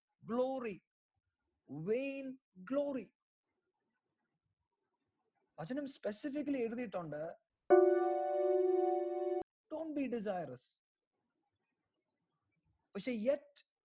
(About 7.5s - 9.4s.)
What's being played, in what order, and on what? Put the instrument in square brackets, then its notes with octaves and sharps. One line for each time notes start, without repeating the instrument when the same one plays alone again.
[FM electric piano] F4 F#4 D5 F#5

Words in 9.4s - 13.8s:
ഡോണ്ട് ബി ഡിസൈറസ് പക്ഷെ യെറ്റ്